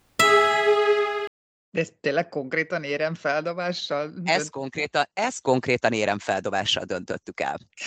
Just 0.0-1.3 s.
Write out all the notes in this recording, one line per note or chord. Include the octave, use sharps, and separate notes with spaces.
G#4 E5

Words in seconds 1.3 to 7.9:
De ez tényleg konkrétan éremfeldobással? Ez konkrétan, ez konkrétan éremfeldobással döntöttük el.